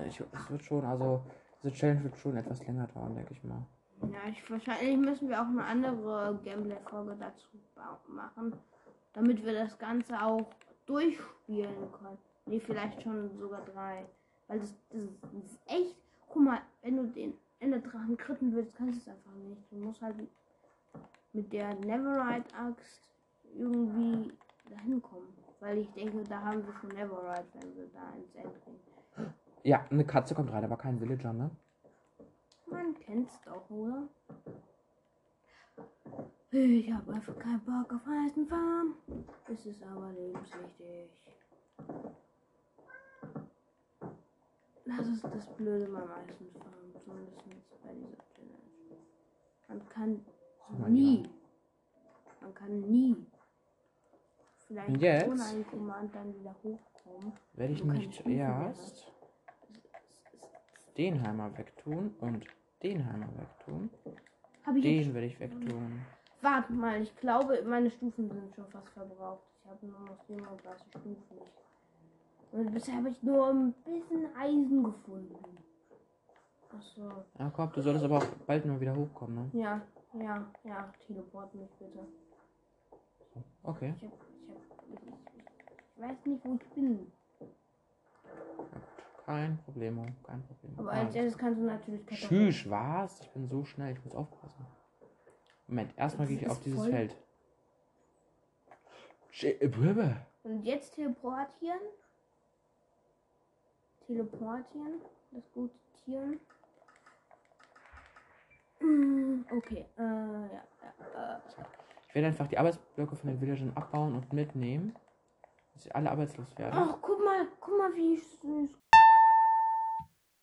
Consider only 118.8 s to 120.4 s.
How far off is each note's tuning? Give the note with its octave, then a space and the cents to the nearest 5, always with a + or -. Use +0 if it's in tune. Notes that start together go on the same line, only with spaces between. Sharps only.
A5 +25